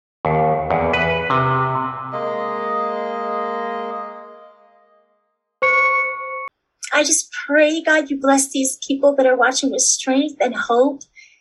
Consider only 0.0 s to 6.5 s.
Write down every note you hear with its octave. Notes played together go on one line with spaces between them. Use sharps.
D#2
E2
B4
C3
G#3 A#3 D#5
C5 C#6 C#7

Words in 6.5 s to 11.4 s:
I just pray, God, you bless these people that are watching with strength and hope.